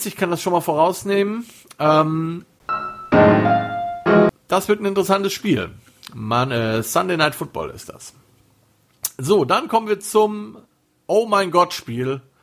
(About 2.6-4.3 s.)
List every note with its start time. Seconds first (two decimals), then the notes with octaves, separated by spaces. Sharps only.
2.69 E6
3.12 F#2 A2 D#3 G#3 C4 D4
3.45 F5
4.06 E3 F3 G#3 F#4